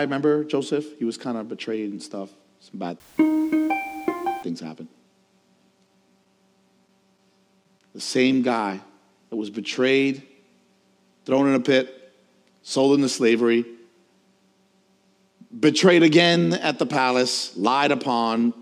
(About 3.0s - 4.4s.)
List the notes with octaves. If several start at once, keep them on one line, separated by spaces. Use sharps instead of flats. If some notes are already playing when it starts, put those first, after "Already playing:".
D#4
D#4
G5
F4
G5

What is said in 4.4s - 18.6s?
things happened. The same guy that was betrayed, thrown in a pit, sold into slavery, betrayed again at the palace, lied upon,